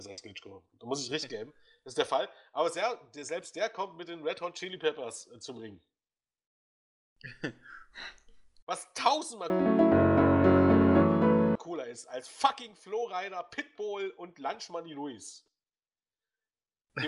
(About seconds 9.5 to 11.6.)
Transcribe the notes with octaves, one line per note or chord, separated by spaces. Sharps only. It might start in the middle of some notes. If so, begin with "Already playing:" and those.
Already playing: F#3 E4
C#4
A3
E4
F#1
E4
F#2 E4
F#3
A3
E3 C#5
A3 B4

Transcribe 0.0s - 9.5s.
ist als Klitschko. Da muss ich recht geben. Das ist der Fall. Aber sehr, der, selbst der kommt mit den Red Hot Chili Peppers äh, zum Ring. Was tausendmal